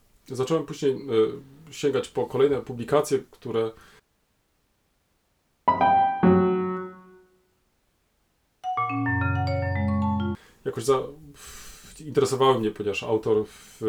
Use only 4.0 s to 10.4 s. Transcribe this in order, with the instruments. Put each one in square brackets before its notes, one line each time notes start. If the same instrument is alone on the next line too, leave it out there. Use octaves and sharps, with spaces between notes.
[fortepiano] B5
G5
F#3
[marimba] F#5
A#2
C#4
F#2
C#3
F#5
C#5
F#2
G#3
C#6
A5
F4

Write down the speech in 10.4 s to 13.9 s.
jakoś za, interesowały mnie, ponieważ autor